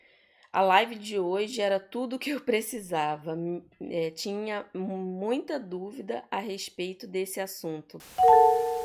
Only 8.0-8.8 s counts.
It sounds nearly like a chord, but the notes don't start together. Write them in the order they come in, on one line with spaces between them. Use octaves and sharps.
F#5 A#4 A5 A4